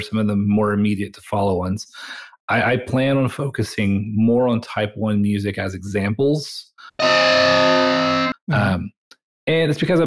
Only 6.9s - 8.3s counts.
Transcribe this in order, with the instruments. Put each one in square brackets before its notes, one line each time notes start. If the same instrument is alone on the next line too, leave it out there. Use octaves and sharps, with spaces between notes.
[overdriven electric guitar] C4 D#5